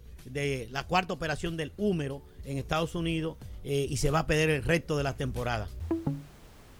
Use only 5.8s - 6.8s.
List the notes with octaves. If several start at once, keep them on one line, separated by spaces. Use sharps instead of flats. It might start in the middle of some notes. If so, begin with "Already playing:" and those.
Already playing: E2
E4
D3 C#4